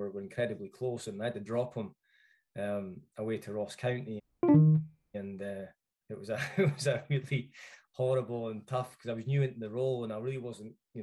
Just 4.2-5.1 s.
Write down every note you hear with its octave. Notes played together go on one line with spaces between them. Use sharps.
F4
D4
D#3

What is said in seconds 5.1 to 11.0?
and uh, it was a it was a really horrible and tough because I was new into the role, and I really wasn't, you